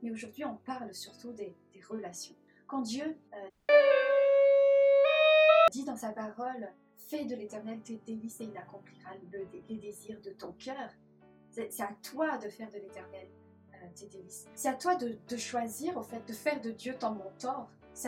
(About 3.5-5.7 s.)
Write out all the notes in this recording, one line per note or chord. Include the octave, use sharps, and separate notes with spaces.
D5
C#5
C5
C#5
D#5
E5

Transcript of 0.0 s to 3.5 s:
Mais aujourd'hui, on parle surtout des, relations. Quand Dieu euh,